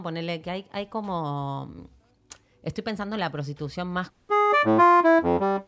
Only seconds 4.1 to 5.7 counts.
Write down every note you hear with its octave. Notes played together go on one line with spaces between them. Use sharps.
G#4
D5
A2
F4
E4
F2
G3